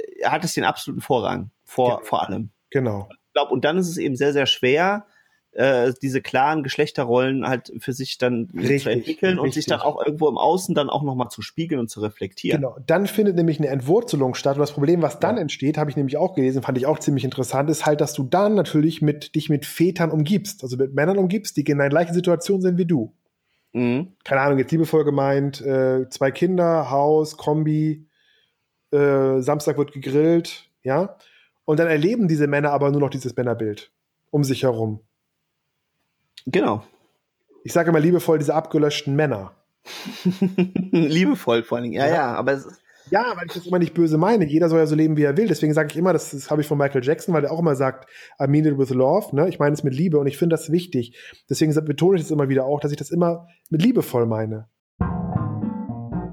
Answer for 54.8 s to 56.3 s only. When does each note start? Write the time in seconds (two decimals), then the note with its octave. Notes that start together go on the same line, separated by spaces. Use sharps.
55.00 D1 C2 F2 F3
55.35 G#2 D3 D#3 B3
55.61 G3 A3 B3 C#4
55.88 A#2
56.11 A#1 D#3 F3 F#3